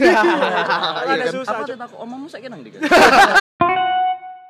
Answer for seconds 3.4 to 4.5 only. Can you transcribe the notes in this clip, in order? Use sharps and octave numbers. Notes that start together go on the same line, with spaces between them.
F4
F#4
F#5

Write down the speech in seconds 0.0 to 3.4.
Ada susah Apa aku omongmu saiki nang ndi?